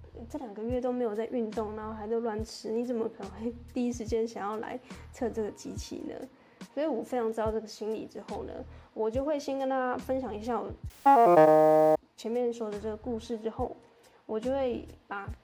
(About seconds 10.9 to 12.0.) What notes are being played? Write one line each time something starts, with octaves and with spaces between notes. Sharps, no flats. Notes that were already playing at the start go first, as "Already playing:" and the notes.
C#4
A#3
F3
D#3
D#3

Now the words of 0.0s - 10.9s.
这两个月都没有在运动，然后还在乱吃，你怎么可能会第一时间想要来测这个机器呢？所以我非常知道这个心理之后呢，我就会先跟大家分享一下我